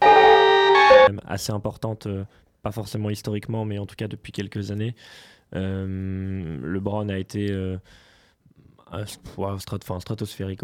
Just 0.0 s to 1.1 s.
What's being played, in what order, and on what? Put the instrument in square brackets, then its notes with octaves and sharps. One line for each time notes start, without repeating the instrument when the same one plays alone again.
[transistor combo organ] G4 A#5 [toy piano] A4 F5 G#5
[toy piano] G5
[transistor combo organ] G#5 A5 C#6
[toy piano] C5